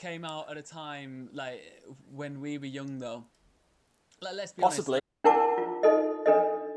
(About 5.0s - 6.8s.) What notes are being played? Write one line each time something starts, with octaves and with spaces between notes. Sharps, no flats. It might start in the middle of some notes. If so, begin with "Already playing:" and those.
D4 E4 A#4 F#5 A5 D6
F4
D#4 A4 D#5
D4 A4 D#5